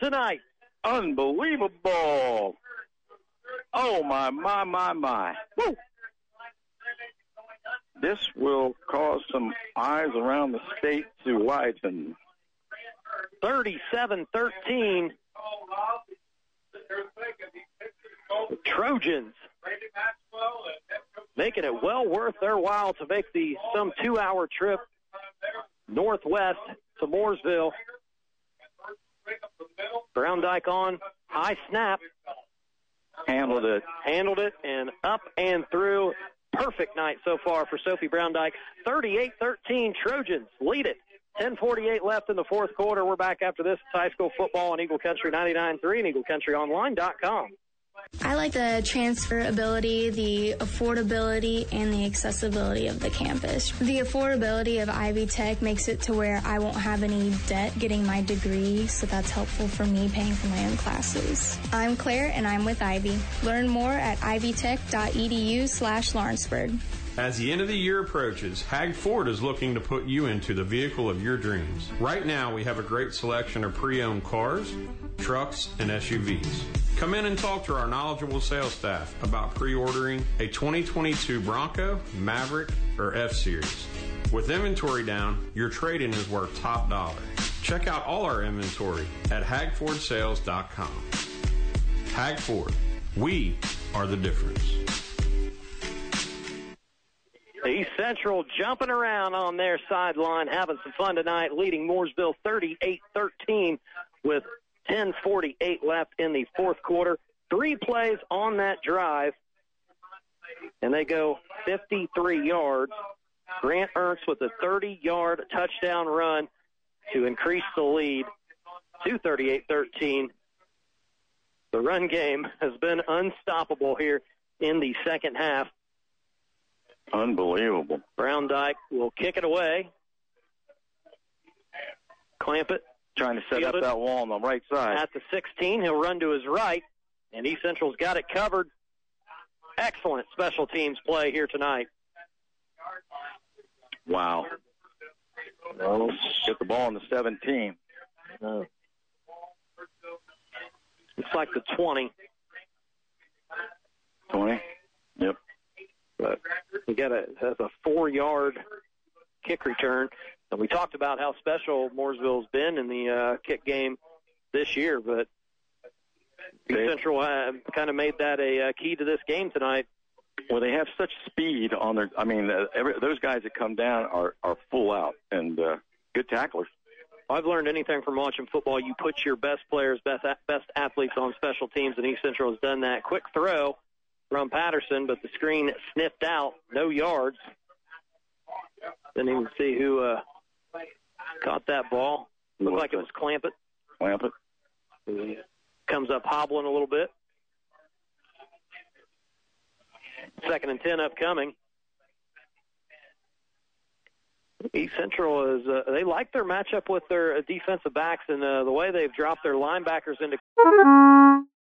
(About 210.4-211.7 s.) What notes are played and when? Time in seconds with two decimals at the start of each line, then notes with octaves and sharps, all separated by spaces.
210.58 A#4
210.65 E4
210.71 G#4
210.77 G4
210.84 C#4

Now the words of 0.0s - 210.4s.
tonight. Unbelievable! Oh my my my my! Woo. This will cause some eyes around the state to widen. 37-13. The Trojans making it well worth their while to make the some two-hour trip northwest to Mooresville. Brown Dyke on high snap, Handled it. handled it, and up and through. Perfect night so far for Sophie Brown Dyke. 38-13 Trojans lead it. 10:48 left in the fourth quarter. We're back after this. High school football on Eagle Country 99.3 and EagleCountryOnline.com. I like the transferability, the affordability, and the accessibility of the campus. The affordability of Ivy Tech makes it to where I won't have any debt getting my degree, so that's helpful for me paying for my own classes. I'm Claire, and I'm with Ivy. Learn more at ivytech.edu slash Lawrenceburg. As the end of the year approaches, Hag Ford is looking to put you into the vehicle of your dreams. Right now, we have a great selection of pre-owned cars, trucks, and SUVs. Come in and talk to our knowledgeable sales staff about pre-ordering a 2022 Bronco, Maverick, or F-Series. With inventory down, your trade-in is worth top dollar. Check out all our inventory at hagfordsales.com. Hag Ford, we are the difference. East Central jumping around on their sideline, having some fun tonight, leading Mooresville 38-13 with 10:48 left in the fourth quarter. Three plays on that drive, and they go 53 yards. Grant Ernst with a 30-yard touchdown run to increase the lead to 38-13. The run game has been unstoppable here in the second half. Unbelievable. Brown Dyke will kick it away. Clampett. Trying to set up Fielded. that wall on the right side. At the 16, he'll run to his right, and East Central's got it covered. Excellent special teams play here tonight. Wow. Well, get the ball on the 17. Uh, it's like the 20, 20. Yep. But we got a, a four-yard kick return. And we talked about how special Mooresville's been in the uh, kick game this year, but East Central uh, kind of made that a uh, key to this game tonight. Well, they have such speed on their. I mean, uh, every, those guys that come down are are full out and uh, good tacklers. I've learned anything from watching football. You put your best players, best best athletes on special teams, and East Central has done that. Quick throw from Patterson, but the screen sniffed out, no yards. Didn't even see who uh, caught that ball. Looked like it was Clampett. Clampett. He comes up hobbling a little bit. Second and ten upcoming. East Central is uh, they like their matchup with their uh, defensive backs and uh, the way they've dropped their linebackers into